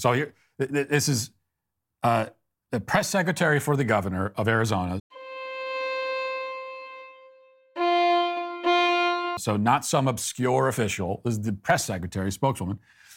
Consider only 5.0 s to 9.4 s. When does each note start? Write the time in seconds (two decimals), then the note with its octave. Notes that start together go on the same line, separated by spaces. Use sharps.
5.17 C5
7.77 F4
8.65 F4